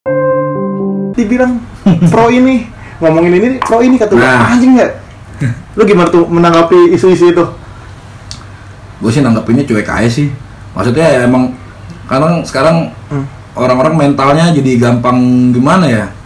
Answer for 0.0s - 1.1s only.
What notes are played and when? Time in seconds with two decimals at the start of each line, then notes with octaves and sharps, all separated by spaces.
0.06 D3 C5
0.30 D3
0.55 G3
0.80 G3